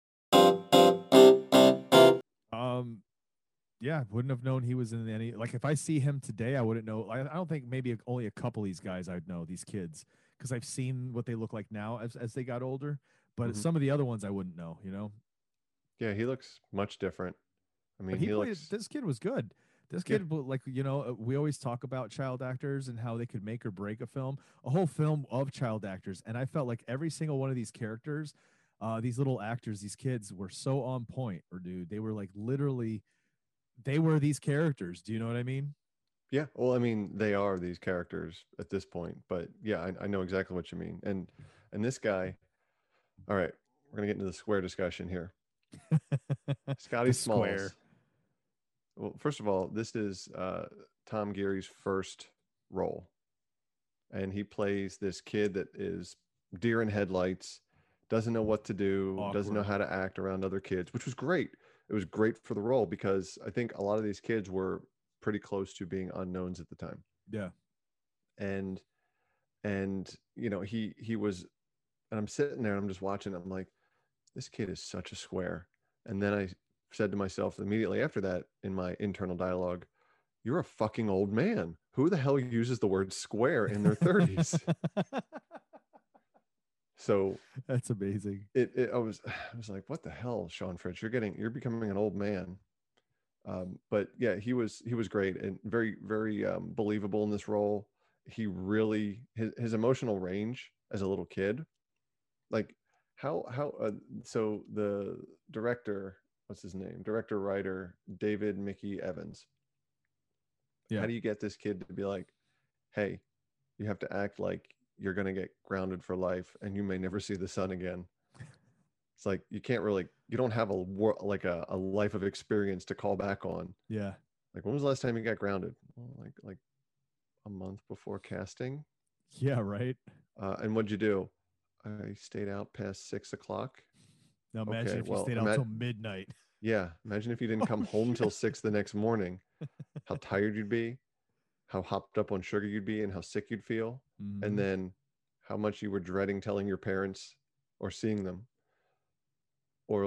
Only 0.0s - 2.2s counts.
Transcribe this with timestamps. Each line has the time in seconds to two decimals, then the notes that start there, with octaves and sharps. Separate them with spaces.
0.33 G2 F3 C4
0.73 G2 F3 C4
1.12 C2 C3 G3 D4
1.53 C2 C3 G3 D4
1.92 C3 E3 A#3 F4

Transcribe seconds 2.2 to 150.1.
Um, yeah, wouldn't have known he was in any. Like, if I see him today, I wouldn't know. I, I don't think maybe only a couple of these guys I'd know these kids because I've seen what they look like now as as they got older. But Mhm. some of the other ones I wouldn't know. You know, yeah he looks much different i mean but he, he, played. looks This kid was good. This Yeah. kid, like you know, uh, we always talk about child actors and how they could make or break a film. A whole film of child actors, and I felt like every single one of these characters, uh, these little actors, these kids were so on point. Or dude, they were like literally, they were these characters. Do you know what I mean? Yeah, well, I mean, they are these characters at this point, but yeah, I, I know exactly what you mean. And and this guy, all right, we're gonna get into the square discussion here. Scotty Smalls. square. Well, first of all, this is uh, Tom Geary's first role, and he plays this kid that is deer in headlights, doesn't know what to do, doesn't know how to act around other kids, which was great. It was great for the role because I think a lot of these kids were pretty close to being unknowns at the time. Yeah. and and you know he he was and i'm sitting there and i'm just watching. I'm like this kid is such a square. And then i said to myself immediately after that in my internal dialogue you're a fucking old man. Who the hell uses the word square in their 30s so That's amazing. it, it i was i was like what the hell sean fritz you're getting you're becoming an old man um, but yeah he was he was great and very very um, believable in this role. He really his, his emotional range as a little kid like how how uh, so the director what's his name? Director writer david mickey evans. Yeah. how do you get this kid to be like hey you have to act like you're going to get grounded for life and you may never see the sun again it's like you can't really you don't have a like a, a life of experience to call back on Yeah. like when was the last time you got grounded well, like like a month before casting Yeah. Right. uh, and what'd you do i stayed out past six o'clock Now imagine Okay, if you well, stayed out ima- till midnight. Yeah. Imagine if you didn't come home till six the next morning, how tired you'd be, how hopped up on sugar you'd be, and how sick you'd feel. Mhm. And then how much you were dreading telling your parents or seeing them. Or